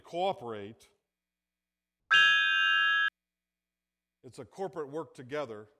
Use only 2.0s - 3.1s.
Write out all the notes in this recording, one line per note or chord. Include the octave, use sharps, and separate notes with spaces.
E6 G6 G#6 D#7 F7 G7